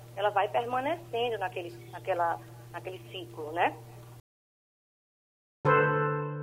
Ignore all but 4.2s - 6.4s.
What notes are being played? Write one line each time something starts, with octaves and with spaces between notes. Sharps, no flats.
D3 A4 B4 C5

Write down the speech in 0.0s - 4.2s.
ela vai permanecendo naquele, naquela, naquele ciclo, né?